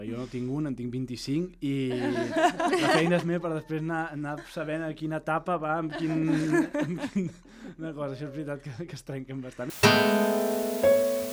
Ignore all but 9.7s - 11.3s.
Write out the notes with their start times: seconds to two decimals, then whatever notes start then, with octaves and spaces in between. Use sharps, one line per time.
9.83 G#3 A3 B3 G5
10.83 C#5